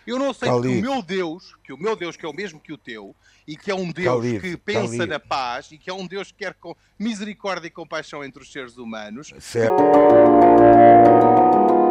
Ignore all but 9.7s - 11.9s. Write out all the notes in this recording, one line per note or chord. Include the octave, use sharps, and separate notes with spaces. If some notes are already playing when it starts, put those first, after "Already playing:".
Already playing: F#3 G#4
D3 A#4
D3 D5
A#2 F4
A#3
F3 D4
A#2
A#2
B3
F#3 D#4
B3
F3
G#3
B3 F4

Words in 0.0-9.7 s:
Eu não aceito que o meu Deus, que o meu Deus, que é o mesmo que o teu, e que é um Deus que pensa na paz, e que é um Deus que quer com misericórdia e compaixão entre os seres humanos, certo.